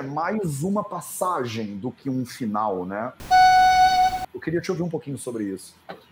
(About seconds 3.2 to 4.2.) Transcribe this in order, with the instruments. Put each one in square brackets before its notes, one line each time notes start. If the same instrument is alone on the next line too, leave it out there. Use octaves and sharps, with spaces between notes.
[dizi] F#5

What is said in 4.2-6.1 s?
Eu queria te ouvir um pouquinho sobre isso.